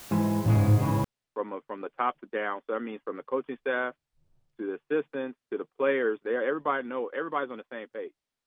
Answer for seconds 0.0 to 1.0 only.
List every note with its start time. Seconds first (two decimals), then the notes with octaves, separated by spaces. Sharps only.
0.11 G#2 E3 G#3
0.45 E2 A2 C#3 G#3
0.57 G#2
0.68 G#2
0.79 C#2 C#3 E3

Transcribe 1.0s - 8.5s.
from a, from the top to down. So that means from the coaching staff to the assistants to the players. They everybody know everybody's on the same page,